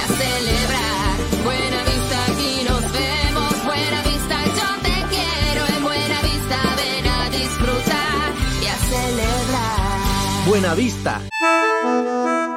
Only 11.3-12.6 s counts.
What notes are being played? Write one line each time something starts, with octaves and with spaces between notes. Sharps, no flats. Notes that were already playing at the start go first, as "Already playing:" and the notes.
Already playing: A5
E4
A4
B3
B3
E4